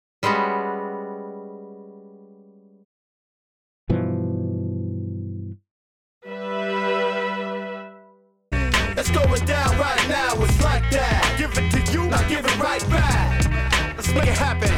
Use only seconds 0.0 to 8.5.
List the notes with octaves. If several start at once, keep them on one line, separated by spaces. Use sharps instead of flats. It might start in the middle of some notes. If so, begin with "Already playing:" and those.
G3 G#3 B3 C#4 F#4
G2 B2 E3 F3
G3 B4 E5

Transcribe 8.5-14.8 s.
It's going down right now, it's like that. Give it to you, now give it right back. Let's make it happen.